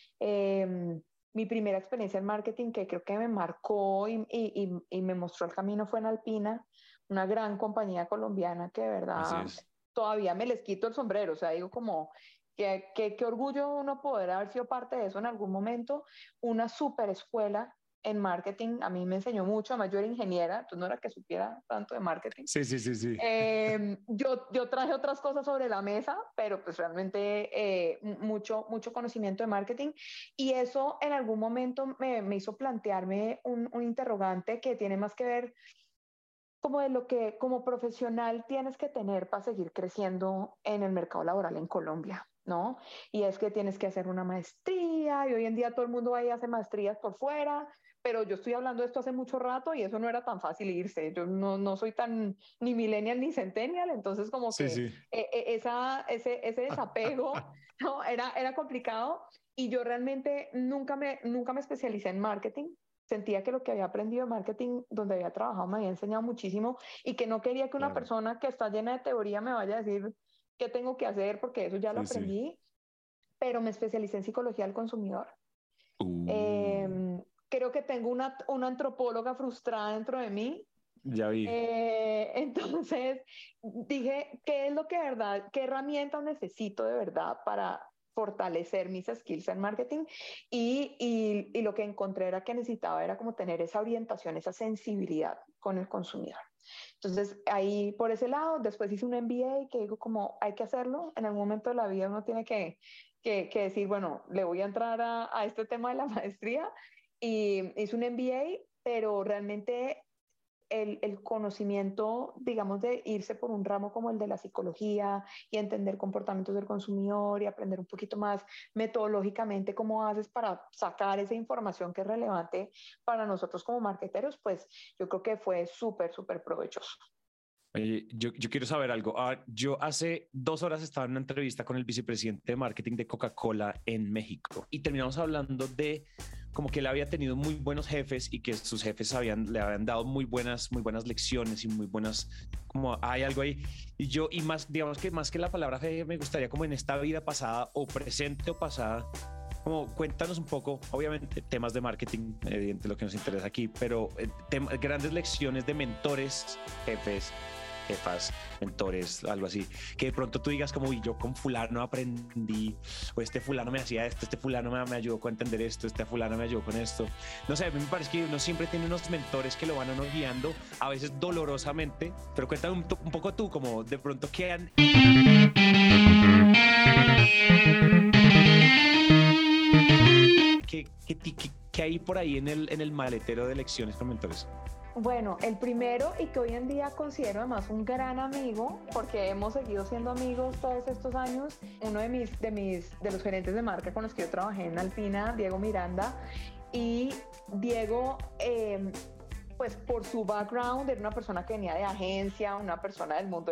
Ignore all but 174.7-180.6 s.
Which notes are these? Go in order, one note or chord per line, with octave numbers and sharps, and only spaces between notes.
D3 D4
A#2 C4
A#2
C3
D3 G#3
G3
G3
G2 G#3
F2
G2
A#3
C3
C3
C3
A#2 G#3
F3
D#3
D#3
F3
C3 G#3
D3
D#3 G3
D#3 G#3
C4
D4
D#4
D#3
D#3 D4
D3 D#4
A#2
C3 F4
D#4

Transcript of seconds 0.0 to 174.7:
Eh, mi primera experiencia en marketing que creo que me marcó y, y, y, me mostró el camino fue en Alpina, una gran compañía colombiana que de verdad todavía me les quito el sombrero, o sea, digo como que, qué orgullo uno poder haber sido parte de eso en algún momento, una super escuela en marketing, a mí me enseñó mucho, además yo era ingeniera, entonces no era que supiera tanto de marketing. Sí, sí, sí, sí. Em, yo, yo traje otras cosas sobre la mesa, pero pues realmente eh, mucho, mucho conocimiento de marketing y eso en algún momento me, me hizo plantearme un, un interrogante que tiene más que ver como de lo que como profesional tienes que tener para seguir creciendo en el mercado laboral en Colombia. ¿No? Y es que tienes que hacer una maestría y hoy en día todo el mundo va y hace maestrías por fuera, pero yo estoy hablando de esto hace mucho rato y eso no era tan fácil irse. Yo no, no soy tan ni millennial ni centennial, entonces como que e, e, esa, ese, ese desapego ¿no? era, era complicado y yo realmente nunca me, nunca me especialicé en marketing. Sentía que lo que había aprendido de marketing, donde había trabajado, me había enseñado muchísimo y que no quería que una persona que está llena de teoría me vaya a decir, qué tengo que hacer, porque eso ya lo aprendí, pero me especialicé en psicología del consumidor. Uh. Em, creo que tengo una, una antropóloga frustrada dentro de mí. Ya vi. Eh, entonces dije, ¿qué es lo que verdad, qué herramienta necesito de verdad para fortalecer mis skills en marketing? Y, y, y lo que encontré era que necesitaba era como tener esa orientación, esa sensibilidad con el consumidor. Entonces, ahí por ese lado, después hice un MBA que digo como hay que hacerlo, en algún momento de la vida uno tiene que, que, que decir, bueno, le voy a entrar a, a, este tema de la maestría y hice un MBA, pero realmente el, conocimiento, digamos, de irse por un ramo como el de la psicología y entender comportamientos del consumidor y aprender un poquito más metodológicamente cómo haces para sacar esa información que es relevante para nosotros como marketeros, pues yo creo que fue súper, súper provechoso. Yo, yo, quiero saber algo. Ah, yo hace dos horas estaba en una entrevista con el vicepresidente de marketing de Coca-Cola en México y terminamos hablando de como que él había tenido muy buenos jefes y que sus jefes habían, le habían dado muy buenas, muy buenas lecciones y muy buenas, como hay algo ahí. Y yo, y más, digamos que más que la palabra jefe, me gustaría como en esta vida pasada o presente o pasada, como cuéntanos un poco, obviamente temas de marketing, evidente lo que nos interesa aquí, pero eh, grandes lecciones de mentores, jefes, jefas, mentores, algo así, que de pronto tú digas como, yo con fulano aprendí, o este fulano me hacía esto, este fulano me, me ayudó a entender esto, este fulano me ayudó con esto. No sé, a mí me parece que uno siempre tiene unos mentores que lo van a uno guiando, a veces dolorosamente, pero cuéntame un, poco tú, como de pronto, ¿qué,